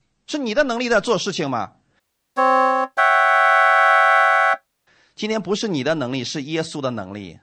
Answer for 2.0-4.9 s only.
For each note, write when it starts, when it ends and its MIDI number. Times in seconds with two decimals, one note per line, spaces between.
2.37 2.84 60
2.37 2.84 73
2.98 4.53 73
2.98 4.53 76
2.98 4.53 78
2.98 4.53 79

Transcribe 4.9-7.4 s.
今天不是你的能力，是耶稣的能力。